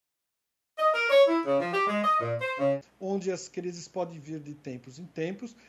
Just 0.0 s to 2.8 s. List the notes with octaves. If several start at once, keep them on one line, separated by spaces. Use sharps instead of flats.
D#5
A#4
C#5
E4
C#3
F3
G4
G#3
D#5
A#2
C5
C#3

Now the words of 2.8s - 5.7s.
onde as crises podem vir de tempos em tempos,